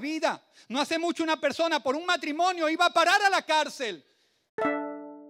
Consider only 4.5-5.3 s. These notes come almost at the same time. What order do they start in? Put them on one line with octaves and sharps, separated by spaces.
A4 E5 D4